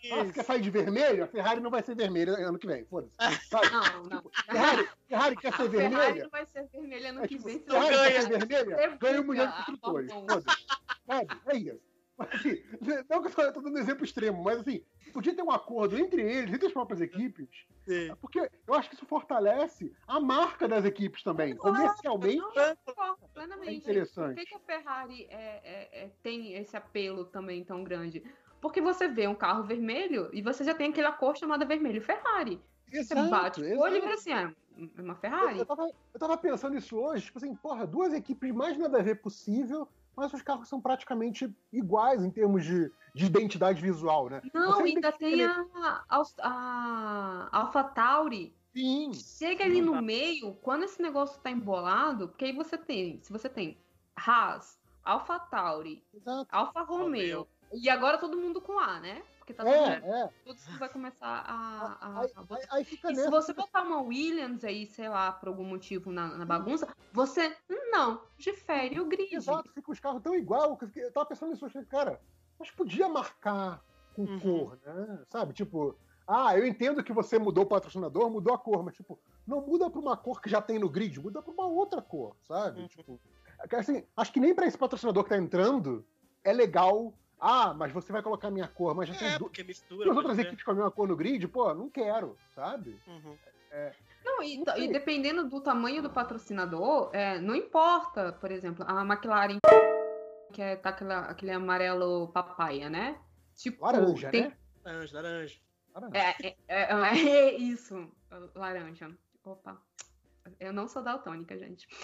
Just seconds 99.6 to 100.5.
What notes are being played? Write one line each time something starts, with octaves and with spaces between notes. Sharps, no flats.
A4 D#5 E5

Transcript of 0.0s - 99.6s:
Ah, você quer sair de vermelho? A Ferrari não vai ser vermelha ano que vem, foda-se. Não, não. Ferrari, Ferrari quer A ser Ferrari vermelha? não vai ser vermelha ano É que tipo, vem. Ferrari senão quer ganha. ser vermelha? Você Ganha o Mundial de Construtores. Foda-se. Sabe? É isso. Mas, assim, não que eu tô dando exemplo extremo, mas assim, podia ter um acordo entre eles, entre as próprias equipes, Sim. porque eu acho que isso fortalece a marca das equipes também. Comercialmente, Não, eu concordo é plenamente. Por interessante. que, que a Ferrari é- é- é- tem esse apelo também tão grande? Porque você vê um carro vermelho e você já tem aquela cor chamada vermelho Ferrari. Você bate o olho e vê assim, ah, é uma Eu, Ferrari? eu, tava, eu tava pensando isso hoje, tipo assim, porra, duas equipes mais nada a ver possível, mas os carros são praticamente iguais em termos de, de identidade visual, né? Não, Você ainda tem ele- a, a, a Alpha Tauri. Sim, Chega ali no meio, quando esse negócio tá embolado, porque aí você tem, se você tem Haas, Alpha Tauri, exato. Alfa Romeo, e agora todo mundo com A, né? Porque tá É, mundo, é. tudo isso vai começar a, a- Aí, a aí- aí fica E se você botar uma Williams aí, sei lá, por algum motivo na, na bagunça, você não difere o grid. Exato, fica os carros tão igual. que Eu, tava pensando nisso, cara, mas podia marcar com Uhum. cor, né? Sabe? Tipo, Ah, eu entendo que você mudou o patrocinador, mudou a cor, mas tipo, não muda pra uma cor que já tem no grid, muda pra uma outra cor, sabe? Uhum. Tipo, assim, acho que nem pra esse patrocinador que tá entrando é legal. Ah, mas você vai colocar a minha cor, mas já tem É, du- porque mistura. duas pode outras ser. equipes com a mesma cor no grid, pô, não quero, sabe? Uhum. Não, e, e dependendo do tamanho do patrocinador, é, não importa, por exemplo, a McLaren